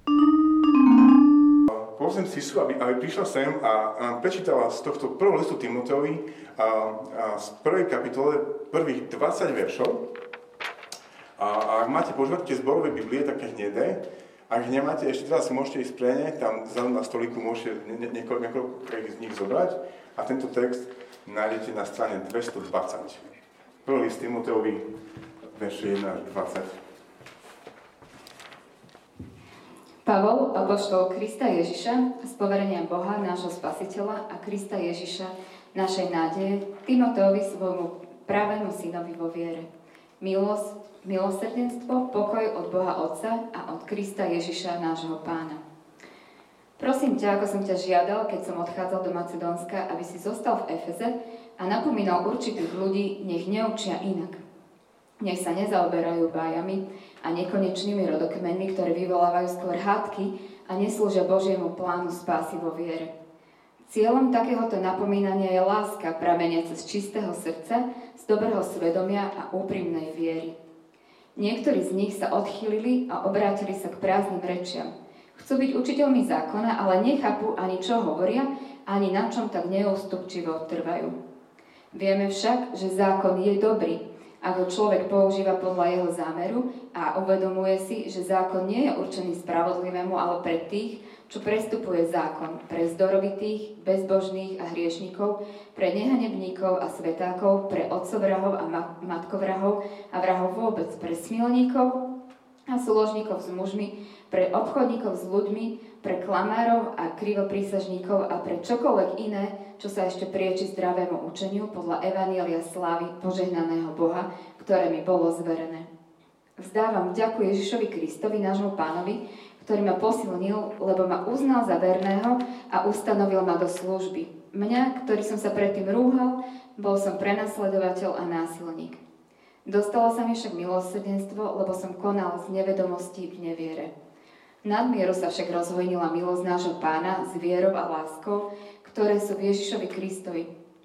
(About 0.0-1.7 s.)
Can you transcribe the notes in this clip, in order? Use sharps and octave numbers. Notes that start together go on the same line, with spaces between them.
D4
D#4
D4
C4
A#3
D4
C4
D4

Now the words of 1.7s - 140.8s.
poprosím Sisu, aby, aby prišla sem a nám prečítala z tohto prvého listu Timoteovi a, a z prvej kapitole prvých 20 veršov. A, a ak máte tie zborové Biblie, také hnedé, ak nemáte, ešte teraz môžete ísť preňať, tam zadu na stoliku môžete niekoľko, niekoľko z nich zobrať a tento text nájdete na strane 220. Prvý list Timoteovi, verše 1 až 20. Pavol, apoštol Krista Ježiša, z poverenia Boha, nášho Spasiteľa a Krista Ježiša, našej nádeje, Timoteovi svojmu pravému synovi vo viere. Milosť, milosrdenstvo, pokoj od Boha Otca a od Krista Ježiša, nášho Pána. Prosím ťa, ako som ťa žiadal, keď som odchádzal do Macedónska, aby si zostal v Efeze a napomínal určitých ľudí, nech neučia inak. Nech sa nezaoberajú bájami a nekonečnými rodokmenmi, ktoré vyvolávajú skôr hádky a neslúžia Božiemu plánu spásy vo viere. Cieľom takéhoto napomínania je láska prameniaca z čistého srdca, z dobrého svedomia a úprimnej viery. Niektorí z nich sa odchýlili a obrátili sa k prázdnym rečiam. Chcú byť učiteľmi zákona, ale nechápu ani čo hovoria, ani na čom tak neústupčivo trvajú. Vieme však, že zákon je dobrý, ak ho človek používa podľa jeho zámeru a uvedomuje si, že zákon nie je určený spravodlivému, ale pre tých, čo prestupuje zákon, pre zdorovitých, bezbožných a hriešnikov, pre nehanebníkov a svetákov, pre otcovrahov a matkovrahov a vrahov vôbec, pre smilníkov a súložníkov s mužmi, pre obchodníkov s ľuďmi, pre klamárov a krivoprísažníkov a pre čokoľvek iné, čo sa ešte prieči zdravému učeniu podľa Evanielia slávy požehnaného Boha, ktoré mi bolo zverené. Vzdávam ďakujem Ježišovi Kristovi, nášmu pánovi, ktorý ma posilnil, lebo ma uznal za verného a ustanovil ma do služby. Mňa, ktorý som sa predtým rúhal, bol som prenasledovateľ a násilník. Dostalo sa mi však milosrdenstvo, lebo som konal z nevedomosti v neviere. Nadmieru sa však rozhojnila milosť nášho pána s vierou a láskou, ktoré sú v Ježišovi Kristovi.